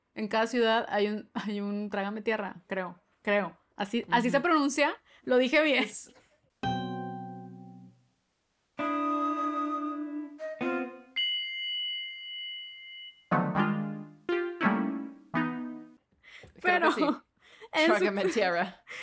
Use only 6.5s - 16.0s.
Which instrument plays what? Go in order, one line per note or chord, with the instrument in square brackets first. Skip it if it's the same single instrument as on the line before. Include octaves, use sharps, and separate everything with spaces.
[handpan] B2 F#3 C4 [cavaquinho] G5
[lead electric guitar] D4 E4 [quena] D#6
[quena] D#5
[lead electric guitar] B3 C4 [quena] F4
[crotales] C7 F#7
[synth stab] D3 D#3 F3 F#3 A3 B3
D#3 G3 G#3 D4 F4
F4 G4
G3 A3 A#3 C#4 D#4 E4
E3 B3 D#4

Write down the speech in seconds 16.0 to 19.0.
Pero sí. en, su- Trágame Tierra.